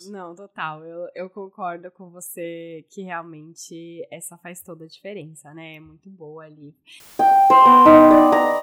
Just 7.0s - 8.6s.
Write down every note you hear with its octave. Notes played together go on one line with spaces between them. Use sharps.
G5
C5
B3
D#4
D5
A#5